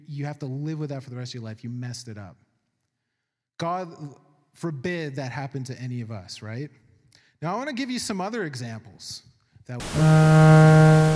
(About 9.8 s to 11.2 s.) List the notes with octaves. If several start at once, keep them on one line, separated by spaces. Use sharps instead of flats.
D#3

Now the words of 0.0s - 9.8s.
you have to live with that for the rest of your life. You messed it up. God forbid that happen to any of us, right? Now, I want to give you some other examples. That